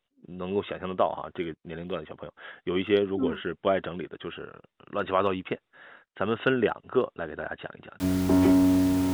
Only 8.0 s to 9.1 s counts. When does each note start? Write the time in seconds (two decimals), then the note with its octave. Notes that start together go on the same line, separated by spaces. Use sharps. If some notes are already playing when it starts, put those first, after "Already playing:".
Already playing: F#2
8.29 F#2
8.45 F#2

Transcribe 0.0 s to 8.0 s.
能够想象得到哈，这个年龄段的小朋友有一些如果是不爱整理的，就是乱七八糟一片。咱们分两个来给大家讲一讲。